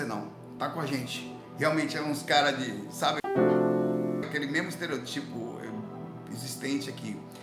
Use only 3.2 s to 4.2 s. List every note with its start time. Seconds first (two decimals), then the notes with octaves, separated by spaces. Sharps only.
3.24 G4
3.35 C3 F3 A3 D4 F#4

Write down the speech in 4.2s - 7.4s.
aquele mesmo estereotipo existente aqui,